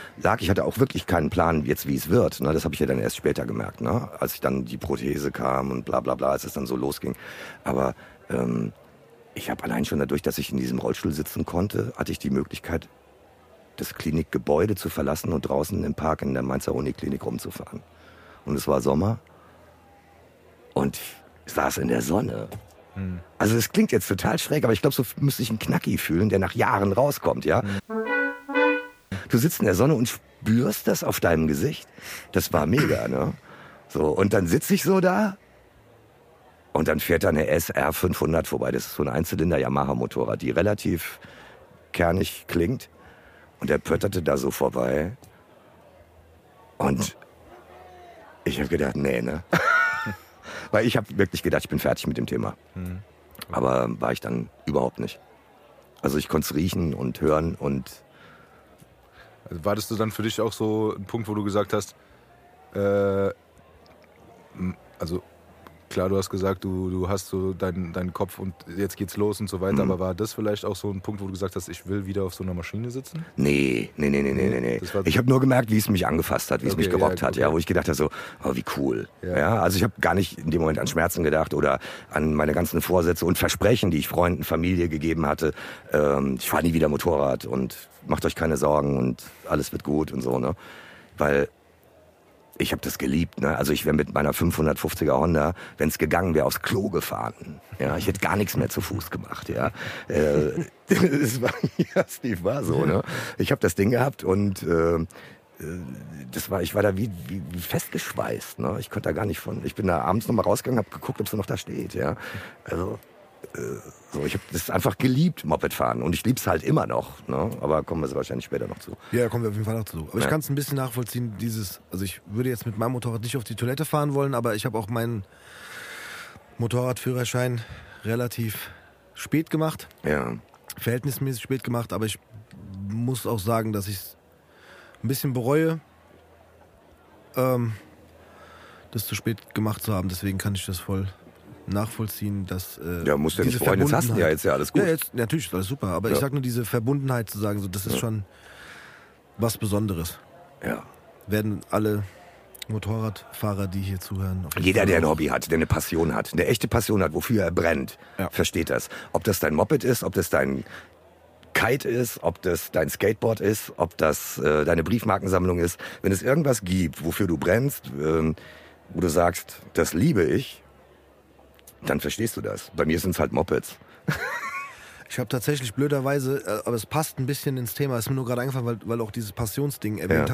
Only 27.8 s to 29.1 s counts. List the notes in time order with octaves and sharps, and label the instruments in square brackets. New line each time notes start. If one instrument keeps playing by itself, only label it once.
[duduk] A3
[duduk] C#4 [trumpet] B4
[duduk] C#4
[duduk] D4 [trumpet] B4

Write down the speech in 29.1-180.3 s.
Du sitzt in der Sonne und spürst das auf deinem Gesicht. Das war mega, ne? So, und dann sitze ich so da und dann fährt da eine SR 500 vorbei. Das ist so ein Einzylinder Yamaha Motorrad, die relativ kernig klingt. Und der pötterte da so vorbei. Und ich habe gedacht, nee, ne? Weil ich habe wirklich gedacht, ich bin fertig mit dem Thema. Aber war ich dann überhaupt nicht. Also ich konnte es riechen und hören und Also war das so dann für dich auch so ein Punkt, wo du gesagt hast, äh, also klar, du hast gesagt, du, du hast so deinen deinen Kopf und jetzt geht's los und so weiter, Mhm. aber war das vielleicht auch so ein Punkt, wo du gesagt hast, ich will wieder auf so einer Maschine sitzen? nee, nee, nee, nee, nee, nee, nee. Ich habe nur gemerkt, wie es mich angefasst hat, wie es Okay, mich gerockt ja, hat, okay. ja, wo ich gedacht habe so, oh, wie cool. Ja. Ja, also ich habe gar nicht in dem Moment an Schmerzen gedacht oder an meine ganzen Vorsätze und Versprechen, die ich Freunden, Familie gegeben hatte. Ähm, ich fahre nie wieder Motorrad und macht euch keine Sorgen und alles wird gut und so, ne? Weil ich habe das geliebt. Ne? Also ich wäre mit meiner 550er Honda, wenn es gegangen wäre, aufs Klo gefahren. Ja, ich hätte gar nichts mehr zu Fuß gemacht. Ja, äh, das war, ja, Steve war so. Ne? Ich habe das Ding gehabt und äh, das war, ich war da wie, wie, wie festgeschweißt. Ne? Ich konnte da gar nicht von. Ich bin da abends noch mal rausgegangen, habe geguckt, ob sie noch da steht. Ja, also so, ich habe das einfach geliebt, Mopedfahren und ich lieb's halt immer noch. Ne? Aber kommen wir sie wahrscheinlich später noch zu. Ja, kommen wir auf jeden Fall noch zu. Aber ich Ja. kann es ein bisschen nachvollziehen, dieses, also ich würde jetzt mit meinem Motorrad nicht auf die Toilette fahren wollen, aber ich habe auch meinen Motorradführerschein relativ spät gemacht, Ja, verhältnismäßig spät gemacht, aber ich muss auch sagen, dass ich ein bisschen bereue, ähm, das zu spät gemacht zu haben. Deswegen kann ich das voll nachvollziehen, dass äh, Ja, musst du ja nicht freuen, jetzt hast du ja jetzt ja alles gut. Ja, jetzt, natürlich ist alles super, aber Ja. ich sag nur diese Verbundenheit zu sagen, so das ist Ja. schon was Besonderes. Ja. Werden alle Motorradfahrer, die hier zuhören, Jeder, der ein Hobby hat, der eine Passion hat, eine echte Passion hat, wofür er brennt, Ja. versteht das. Ob das dein Moped ist, ob das dein Kite ist, ob das dein Skateboard ist, ob das äh, deine Briefmarkensammlung ist. Wenn es irgendwas gibt, wofür du brennst, ähm, wo du sagst, das liebe ich, dann verstehst du das. Bei mir sind es halt Mopeds. Ich habe tatsächlich blöderweise, äh, aber es passt ein bisschen ins Thema, ist mir nur gerade eingefallen, weil, weil du auch dieses Passionsding erwähnt Ja.